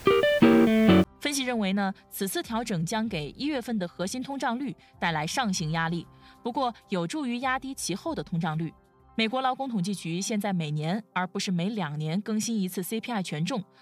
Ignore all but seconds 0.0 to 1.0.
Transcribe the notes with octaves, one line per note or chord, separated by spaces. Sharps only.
G4 A#4
D5
A#3 E4 G4 A#4 C#5
A3
F#2 F#3 E4 A4 D5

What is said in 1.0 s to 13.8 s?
分析认为呢，此次调整将给一月份的核心通胀率带来上行压力，不过有助于压低其后的通胀率。美国劳工统计局现在每年而不是每两年更新一次 CPI 权重，